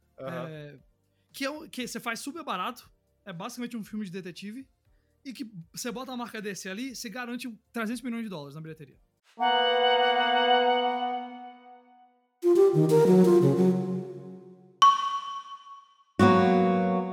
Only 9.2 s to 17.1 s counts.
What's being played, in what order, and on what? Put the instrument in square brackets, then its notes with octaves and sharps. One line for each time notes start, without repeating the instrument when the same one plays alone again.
[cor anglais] A#3 [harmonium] B3 [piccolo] F#5
[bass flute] F4
G4
D#3
A#4
F#3
F4
C#3
F#3
[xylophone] C#6
[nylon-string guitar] F#3 A#3 B3 F#4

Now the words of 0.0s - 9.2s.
Aham. É, que, é, que você faz super barato, é basicamente um filme de detetive, e que você bota a marca DC ali, você garante 300 milhões de dólares na bilheteria.